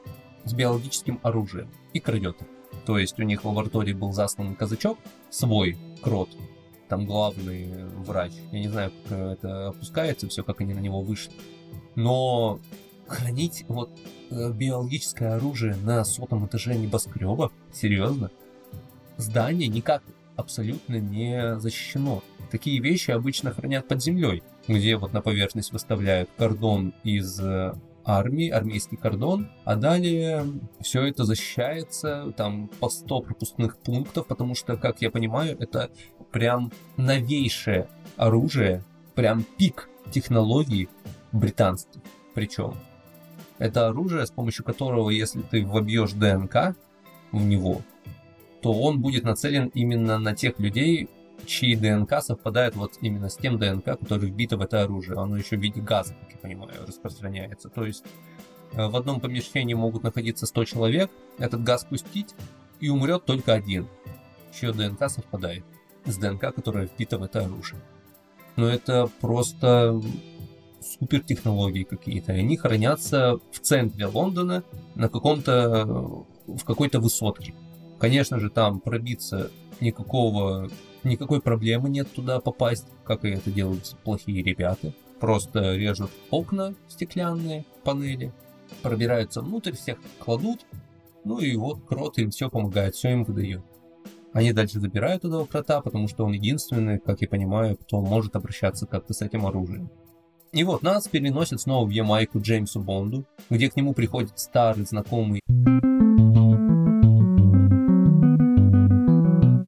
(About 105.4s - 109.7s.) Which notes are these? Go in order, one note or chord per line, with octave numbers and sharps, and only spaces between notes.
B2
C4
C4
A3
A2
A2
A3
E3
A3
A2
F#3
G2
C4
C4
F#3
D#3
B3
B3
G2
B3
B3
E3
F#3
B2